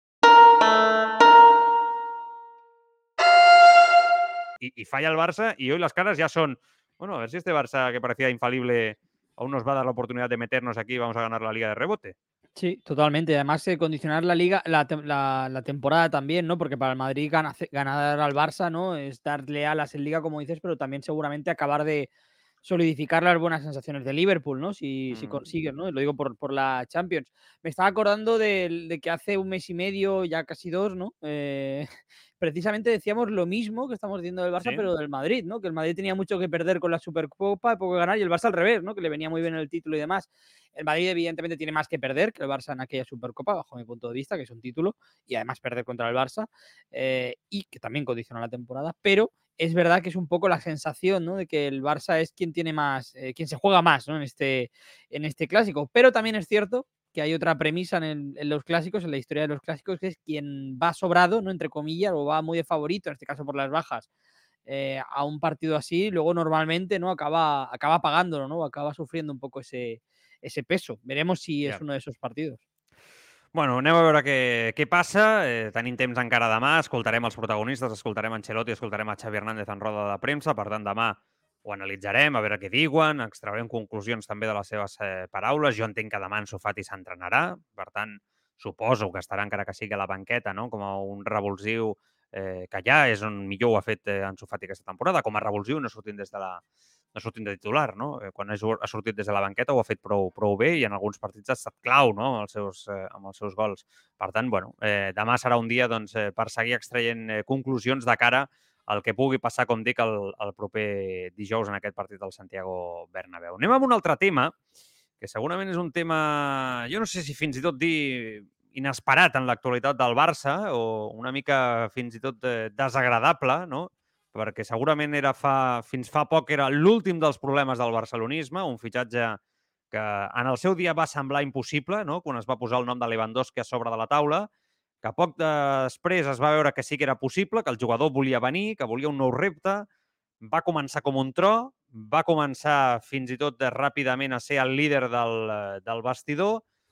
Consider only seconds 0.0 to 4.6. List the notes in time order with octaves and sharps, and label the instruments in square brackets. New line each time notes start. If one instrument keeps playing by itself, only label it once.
[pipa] A#4
A3
A#4
[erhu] F5